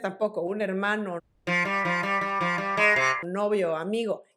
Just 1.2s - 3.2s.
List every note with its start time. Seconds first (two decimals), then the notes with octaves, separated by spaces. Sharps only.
1.47 F3
1.65 G3
1.85 F3
2.03 G3
2.21 G3
2.41 F3
2.58 G3
2.77 G#3
2.96 C3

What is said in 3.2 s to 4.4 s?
novio o amigo